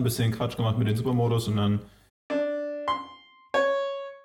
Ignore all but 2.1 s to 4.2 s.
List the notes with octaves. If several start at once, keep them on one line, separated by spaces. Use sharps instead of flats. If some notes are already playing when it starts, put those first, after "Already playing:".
D4
C6
C#5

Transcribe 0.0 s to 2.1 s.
bisschen Quatsch gemacht mit den Supermodus und dann